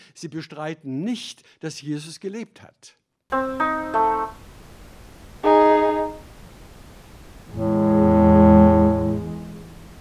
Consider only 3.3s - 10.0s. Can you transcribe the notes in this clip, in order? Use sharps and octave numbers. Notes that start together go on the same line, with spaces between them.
C4
D#4
A3
D#4 G#4
E2 A2 G#3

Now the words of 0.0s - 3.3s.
Sie bestreiten nicht, dass Jesus gelebt hat.